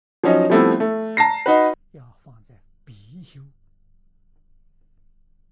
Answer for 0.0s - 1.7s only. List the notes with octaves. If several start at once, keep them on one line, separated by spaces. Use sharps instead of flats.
F3 F#3 C#4 D#4
F3 G3 A3 B3 C4 E4
A3
A5 A#5 A#6 C7
D#4 F#4 B4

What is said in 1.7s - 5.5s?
要放在必修